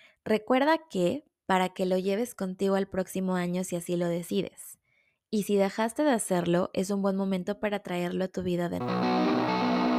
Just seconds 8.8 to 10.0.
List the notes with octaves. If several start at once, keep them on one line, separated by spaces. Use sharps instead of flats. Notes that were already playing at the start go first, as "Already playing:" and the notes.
Already playing: B2
F#3
B3 F#4
D#4
G4
B2
F#3 A4
B3
D#4